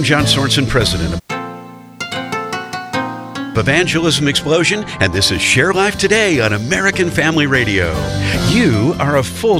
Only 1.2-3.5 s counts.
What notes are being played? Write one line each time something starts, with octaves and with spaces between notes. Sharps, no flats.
A#2 F3 C4 A4
F5
A#2 F3 C4 F#5
A4
F#4
F#4
A#2 F3 C4 D#4
C#4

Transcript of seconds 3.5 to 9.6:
Evangelism Explosion, and this is Share Life Today on American Family Radio. You are a full